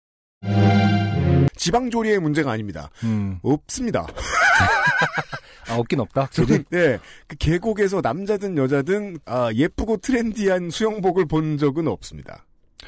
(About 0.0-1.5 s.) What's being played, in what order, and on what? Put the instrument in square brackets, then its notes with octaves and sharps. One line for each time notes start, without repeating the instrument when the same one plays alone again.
[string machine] G#2 E3 G3 F5 G5
F2 C#3 F3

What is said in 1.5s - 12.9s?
지방조리의 문제가 아닙니다. 음. 없습니다. 아, 없긴 없다. 저는 네, 그 계곡에서 남자든 여자든 아, 예쁘고 트렌디한 수영복을 본 적은 없습니다.